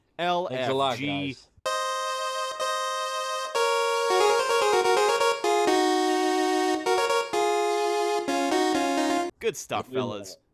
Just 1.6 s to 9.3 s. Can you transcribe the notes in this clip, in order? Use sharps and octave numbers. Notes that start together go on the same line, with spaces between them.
C5 D#5
C5 D#5
A#4 C#5
F#4
G#4
A#4
C5
A#4 C#5
G#4 C5
F#4 A#4
F#4 A#4
G#4 C5
A#4 C#5
A#4 C#5
F4 G#4
D#4 F#4
F#4 A#4
A#4 C#5
A#4 C#5
F4 G#4
C#4 F4
D#4 F#4
C#4 F4
D#4
F4